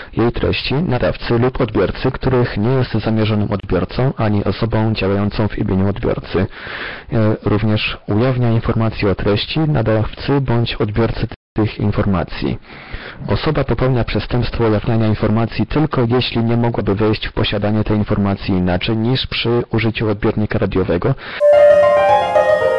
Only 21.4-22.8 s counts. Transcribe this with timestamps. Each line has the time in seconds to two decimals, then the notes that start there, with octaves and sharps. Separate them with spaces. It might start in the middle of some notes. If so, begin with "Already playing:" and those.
Already playing: C5 D5 C6
21.53 F5
21.57 D5 D#5
21.70 D#5
21.83 F5 C6
21.97 G5
22.09 C5 G#5
22.22 F5
22.35 C5 D#5
22.49 D#5
22.61 A#4 C5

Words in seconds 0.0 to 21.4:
jej treści, nadawcy lub odbiorcy, których nie jest zamierzonym odbiorcą ani osobą działającą w imieniu odbiorcy. E, Również ujawnia informacje o treści nadawcy bądź odbiorcy tych informacji. Osoba popełnia przestępstwo ujawniania informacji tylko jeśli nie mogłaby wejść w posiadanie tej informacji inaczej niż przy użyciu odbiornika radiowego